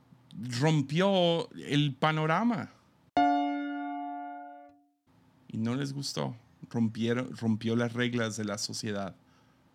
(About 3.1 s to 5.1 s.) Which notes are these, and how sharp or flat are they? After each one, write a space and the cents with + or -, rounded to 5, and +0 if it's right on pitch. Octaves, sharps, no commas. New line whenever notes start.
D4 -35 F5 +30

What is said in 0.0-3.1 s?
rompió el panorama